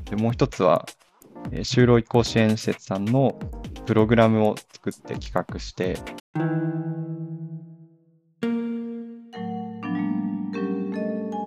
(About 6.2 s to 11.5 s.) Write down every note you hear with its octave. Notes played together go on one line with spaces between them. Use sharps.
D#3 E3
A#3
A2 F#3 A3 A#4 F#5
F3 F#3 B3 D4
G3 A3 A#3
F#3 G3 C#4 G4 A#4
A3 A4 D#5
G#5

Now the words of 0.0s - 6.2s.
でもう一つは、えー就労移行支援施設さんのプログラムを作って企画して、